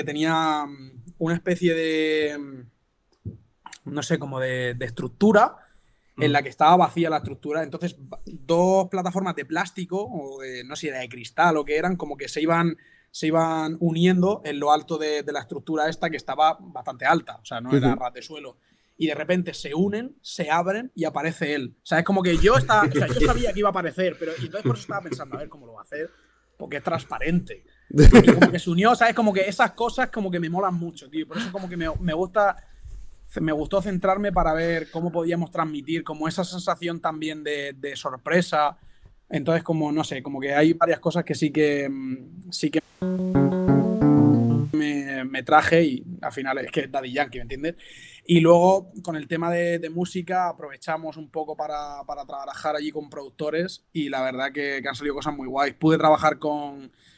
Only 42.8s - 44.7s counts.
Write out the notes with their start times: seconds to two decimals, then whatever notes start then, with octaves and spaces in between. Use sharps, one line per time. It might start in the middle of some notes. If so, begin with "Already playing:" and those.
43.02 F#3
43.19 F#3
43.35 C#3 F#3
43.52 F#3
43.68 C#3 A3
43.84 A3
44.01 D3 C4
44.17 A#2
44.34 A#3
44.50 D3